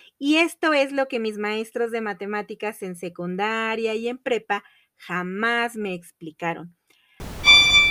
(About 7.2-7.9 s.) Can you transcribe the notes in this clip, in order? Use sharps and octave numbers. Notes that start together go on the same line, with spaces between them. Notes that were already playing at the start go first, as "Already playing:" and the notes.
D6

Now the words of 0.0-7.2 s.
Y esto es lo que mis maestros de matemáticas en secundaria y en prepa jamás me explicaron.